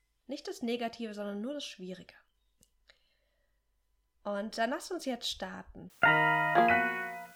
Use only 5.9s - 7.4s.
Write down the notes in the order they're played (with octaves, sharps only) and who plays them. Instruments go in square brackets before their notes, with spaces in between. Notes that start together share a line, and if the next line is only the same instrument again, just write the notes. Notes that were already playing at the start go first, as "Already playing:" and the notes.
[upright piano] D#3 F6 [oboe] D#5 [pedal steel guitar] F5 A#5 B5
[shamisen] F3 A#3 [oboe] G#4
[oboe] F#4 [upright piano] F#6 B6 D#7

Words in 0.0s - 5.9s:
Nicht das Negative, sondern nur das Schwierige. Und dann lass uns jetzt starten.